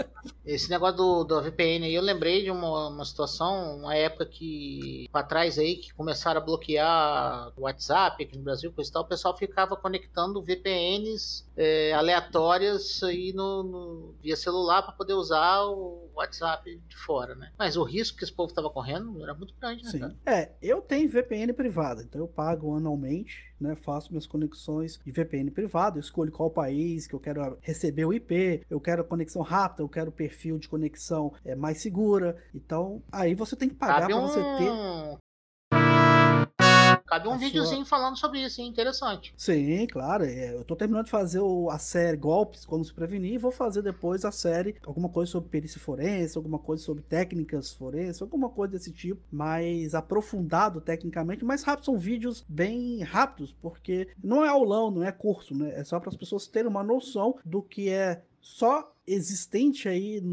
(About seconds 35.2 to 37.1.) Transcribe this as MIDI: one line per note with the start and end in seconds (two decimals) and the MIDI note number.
35.72 36.44 46
35.72 36.44 50
35.72 36.39 64
36.60 36.94 47
36.60 36.94 54
36.60 36.91 66
36.60 36.91 73